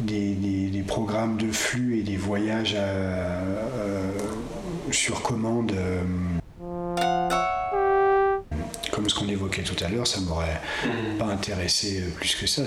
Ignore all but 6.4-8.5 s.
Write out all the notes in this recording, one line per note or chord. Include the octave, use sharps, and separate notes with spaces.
F3
F5 F#5
C#5 E5 F#5
G4